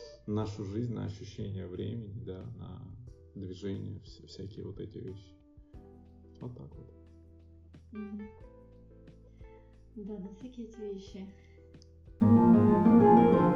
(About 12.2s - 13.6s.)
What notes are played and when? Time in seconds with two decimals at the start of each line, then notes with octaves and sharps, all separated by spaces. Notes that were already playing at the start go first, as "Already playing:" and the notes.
12.21 G#2 A#3
12.36 F3
12.53 G#2 G#3
12.68 F3
12.85 F2 A#3
13.00 D3 F3 G#4
13.16 F2 A#4
13.32 D3 F3 C5